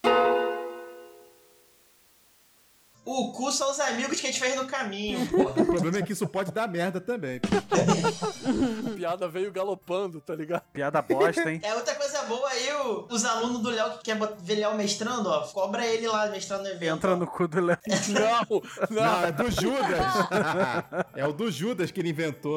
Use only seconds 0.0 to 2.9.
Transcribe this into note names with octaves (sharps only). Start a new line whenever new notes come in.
F4 G#4 B4 A#5